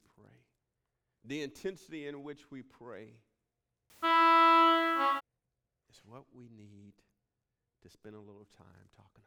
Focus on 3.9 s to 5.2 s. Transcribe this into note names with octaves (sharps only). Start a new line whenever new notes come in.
E4
C#4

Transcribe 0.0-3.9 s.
pray, the intensity in which we pray